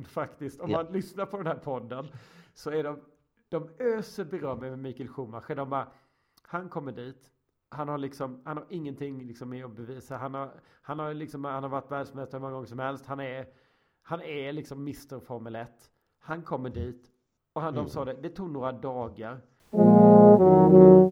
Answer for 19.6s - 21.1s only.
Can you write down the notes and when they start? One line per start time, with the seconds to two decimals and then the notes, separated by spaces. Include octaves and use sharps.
19.75 A#2 F3 G#3
20.38 F2 D#3 F#3
20.69 F#3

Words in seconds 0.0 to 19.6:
faktiskt. Om Ja. man lyssnar på den här podden så är de, de öser beröm över Mikael Schumacher. De bara, han kommer dit. Han har liksom, han har ingenting liksom med att bevisa. Han har, han har liksom, han har varit världsmästare hur många gånger som helst. Han är, han är liksom Mr Formel 1. Han kommer dit. Och han, de sa det, det tog några dagar.